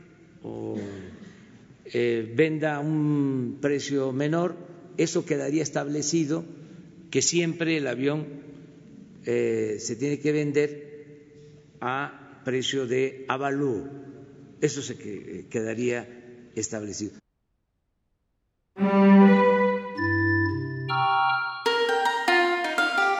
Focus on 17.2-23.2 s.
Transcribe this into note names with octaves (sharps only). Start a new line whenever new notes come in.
G3
B4
G2 E4 A6
C3
G5 A#5 C#6 E6 F6
A#4
G5
A#5
F4
D#4
F5
G4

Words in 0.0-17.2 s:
o eh, venda a un precio menor, eso quedaría establecido que siempre el avión eh, se tiene que vender a precio de avalúo. Eso se quedaría establecido.